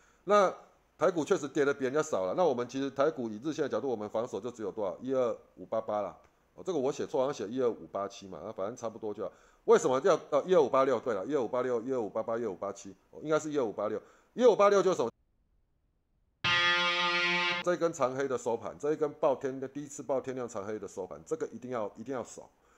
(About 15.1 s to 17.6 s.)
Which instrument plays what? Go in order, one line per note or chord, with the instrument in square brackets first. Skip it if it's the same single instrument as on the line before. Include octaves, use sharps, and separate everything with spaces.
[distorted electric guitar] F3